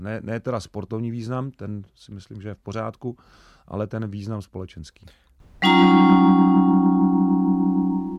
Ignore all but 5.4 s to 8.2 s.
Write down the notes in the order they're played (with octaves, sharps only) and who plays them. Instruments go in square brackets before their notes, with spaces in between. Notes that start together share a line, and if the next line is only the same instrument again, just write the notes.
[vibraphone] F#3 G3 C#4 D#4 F4 A#5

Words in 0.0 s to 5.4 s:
Ne, ne teda sportovní význam, ten si myslím, že je v pořádku, ale ten význam společenský.